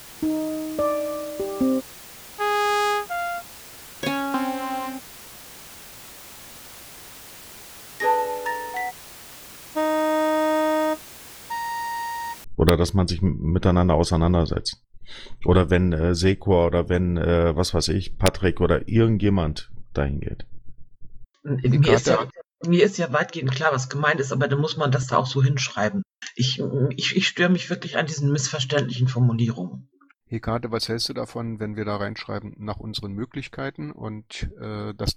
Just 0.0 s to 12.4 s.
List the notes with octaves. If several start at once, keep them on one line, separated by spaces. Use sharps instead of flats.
D#4
D5
G4
C4
G#4
F5
C#4 C#5
C4
D4 G#4 A4 B4 A#6
A#5 A6 A#6
F#5 B6
D#4
A#5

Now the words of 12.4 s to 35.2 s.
Oder dass man sich miteinander auseinandersetzt. Oder wenn äh, Sekor oder wenn, äh, was weiß ich, Patrick oder irgendjemand dahin geht. Mir ist, ja, mir ist ja weitgehend klar, was gemeint ist, aber dann muss man das da auch so hinschreiben. Ich, ich, ich störe mich wirklich an diesen missverständlichen Formulierungen. Hekate, was hältst du davon, wenn wir da reinschreiben, nach unseren Möglichkeiten und äh, das